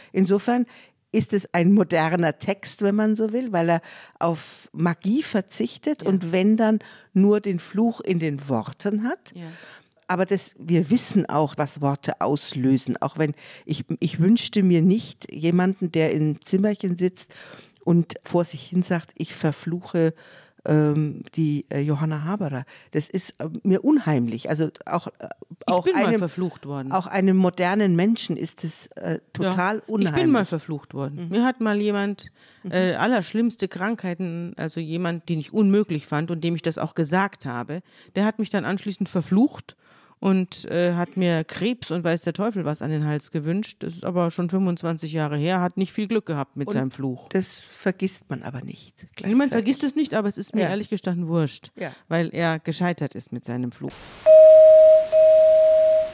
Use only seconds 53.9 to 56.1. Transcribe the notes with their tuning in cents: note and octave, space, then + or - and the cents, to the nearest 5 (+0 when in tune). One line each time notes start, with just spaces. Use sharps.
D#5 +20
D#5 +25